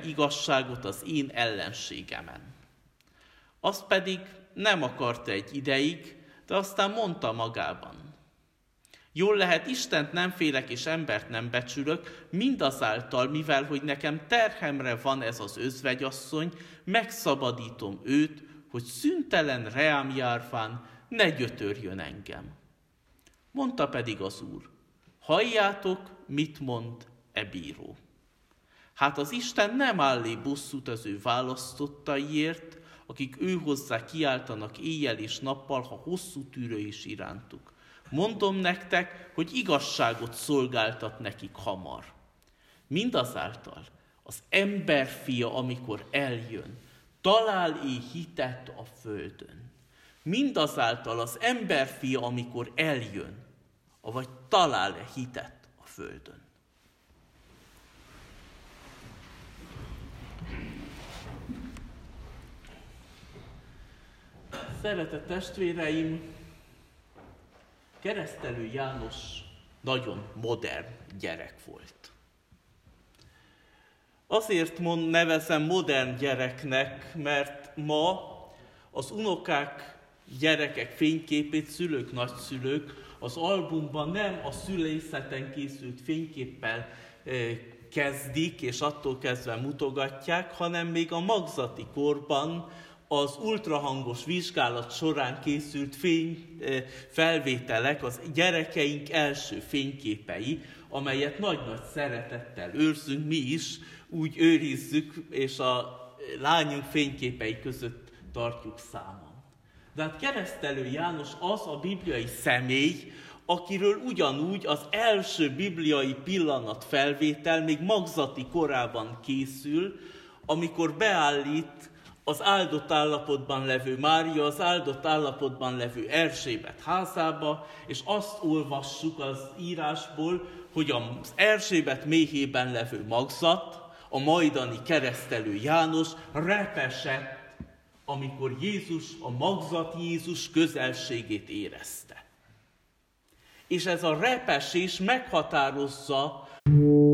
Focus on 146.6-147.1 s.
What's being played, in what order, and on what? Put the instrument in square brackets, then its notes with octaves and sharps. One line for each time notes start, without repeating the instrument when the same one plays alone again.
[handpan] D3